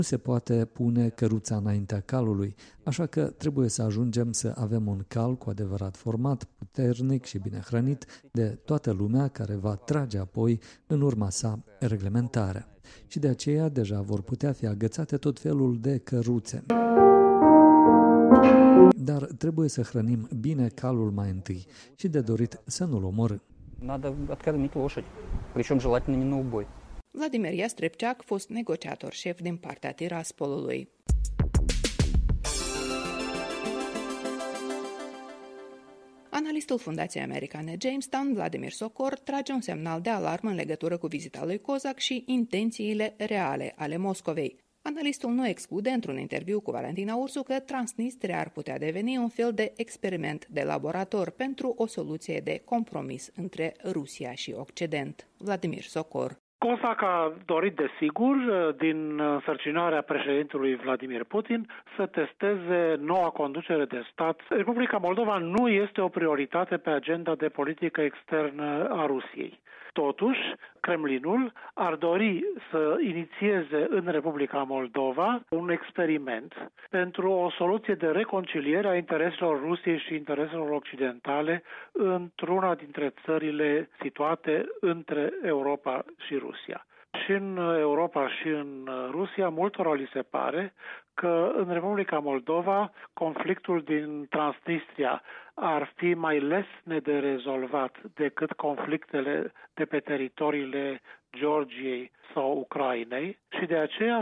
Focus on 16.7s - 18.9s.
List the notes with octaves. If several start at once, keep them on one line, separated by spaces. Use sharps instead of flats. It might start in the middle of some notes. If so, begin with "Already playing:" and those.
Already playing: A#3
G4
D#4
A#3
C4
F#3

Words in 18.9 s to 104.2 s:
dar trebuie să hrănim bine calul mai întâi și de dorit să nu-l omorâm. Надо откормить лошадь, причем желательно не на убой. Vladimir Iastrepceac, fost negociator șef din partea Tiraspolului. Analistul Fundației Americane Jamestown, Vladimir Socor, trage un semnal de alarmă în legătură cu vizita lui Kozak și intențiile reale ale Moscovei. Analistul nu exclude într-un interviu cu Valentina Ursu că Transnistria ar putea deveni un fel de experiment de laborator pentru o soluție de compromis între Rusia și Occident. Vladimir Socor. Cosac a dorit, desigur, din însărcinarea președintelui Vladimir Putin, să testeze noua conducere de stat. Republica Moldova nu este o prioritate pe agenda de politică externă a Rusiei. Totuși, Kremlinul ar dori să inițieze în Republica Moldova un experiment pentru o soluție de reconciliere a intereselor Rusiei și intereselor occidentale într-una dintre țările situate între Europa și Rusia și în Europa și în Rusia, multora li se pare că în Republica Moldova conflictul din Transnistria ar fi mai lesne de rezolvat decât conflictele de pe teritoriile Georgiei sau Ucrainei și de aceea